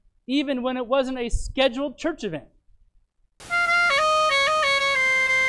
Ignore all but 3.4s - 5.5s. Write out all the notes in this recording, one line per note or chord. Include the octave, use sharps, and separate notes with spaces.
F5
F5
C#5
D#5
C#5
D#5
C#5
C#5
C5
C5